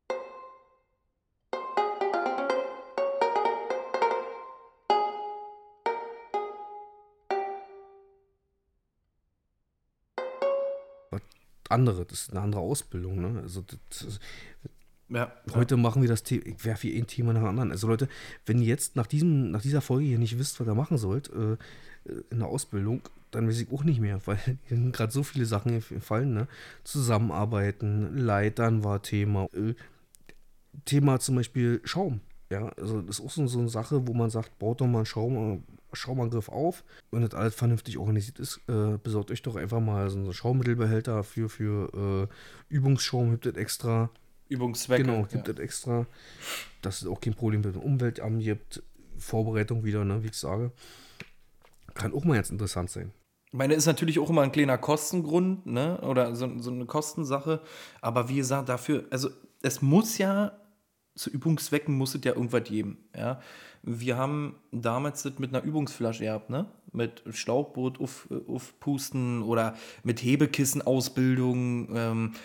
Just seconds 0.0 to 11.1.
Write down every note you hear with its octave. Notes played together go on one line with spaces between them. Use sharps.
C5
C5
G#4
G4
F4
C4
C#4
C5
C#5
A#4
G#4
A#4
C5
C5
A#4
C5
G#4
A#4
G#4
G4
C5
C#5